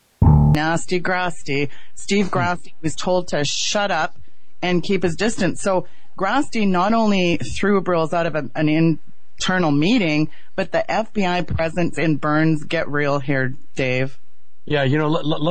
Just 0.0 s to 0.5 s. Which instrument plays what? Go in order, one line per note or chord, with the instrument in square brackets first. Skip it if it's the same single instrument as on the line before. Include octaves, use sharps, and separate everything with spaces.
[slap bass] D1